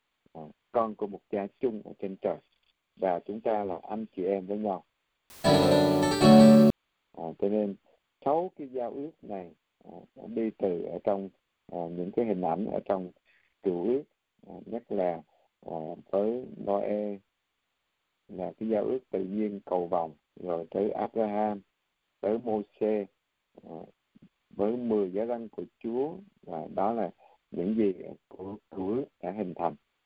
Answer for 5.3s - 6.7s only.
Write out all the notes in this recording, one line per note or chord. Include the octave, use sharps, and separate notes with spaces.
F#2 D3 G3 B3 E4
D4
C4
D4
A4
G4
D2 D3 F#3 A3 F#4
G4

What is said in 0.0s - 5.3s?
à, con của một cha chung ở trên trời. Và chúng ta là anh chị em với nhau.